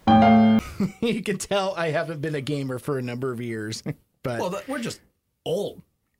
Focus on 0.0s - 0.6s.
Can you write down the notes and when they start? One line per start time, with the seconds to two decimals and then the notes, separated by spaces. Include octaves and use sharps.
0.07 A2 G5
0.22 A3 F5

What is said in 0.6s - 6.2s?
you can tell I haven't been a gamer for a number of years, but Well, we're just old